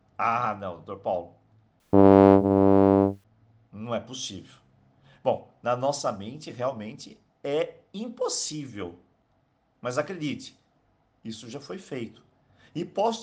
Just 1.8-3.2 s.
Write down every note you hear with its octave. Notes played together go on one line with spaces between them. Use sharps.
G2
G2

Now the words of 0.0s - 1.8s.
Ah, não, doutor Paulo,